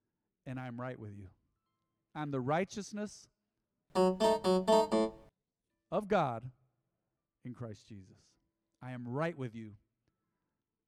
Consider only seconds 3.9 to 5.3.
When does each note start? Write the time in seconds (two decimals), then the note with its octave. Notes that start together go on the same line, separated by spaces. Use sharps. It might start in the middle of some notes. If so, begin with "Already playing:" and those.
3.96 F#3
4.20 A3 D#4
4.44 F#3
4.68 A3 D#4
4.92 A2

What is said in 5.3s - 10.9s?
of God in Christ Jesus. I am right with you